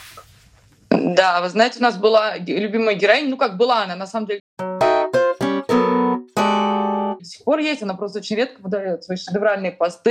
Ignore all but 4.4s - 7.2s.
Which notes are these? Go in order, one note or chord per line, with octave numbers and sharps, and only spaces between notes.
F#3
D#4 F#4 A4 D#5 E5 G5
F4 C5
G3 C#4
F#3 B3 A4 A#4
G#3 F#4 G4 A4 D5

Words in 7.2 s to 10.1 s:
до сих пор есть, она просто очень редко выдает свои шедевральные посты.